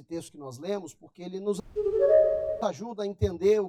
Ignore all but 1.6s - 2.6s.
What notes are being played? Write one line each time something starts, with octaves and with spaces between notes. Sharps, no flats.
G#4
G4
A4
C#5
D#5